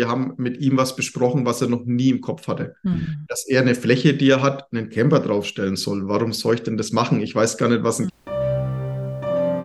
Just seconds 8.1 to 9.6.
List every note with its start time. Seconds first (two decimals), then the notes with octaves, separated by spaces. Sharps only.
8.27 C2 C3 G3 D5
9.22 G2 F3 C4 D5